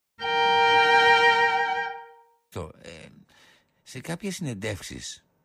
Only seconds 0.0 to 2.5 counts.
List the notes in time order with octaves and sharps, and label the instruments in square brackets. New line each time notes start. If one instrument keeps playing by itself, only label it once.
[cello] A#4 G5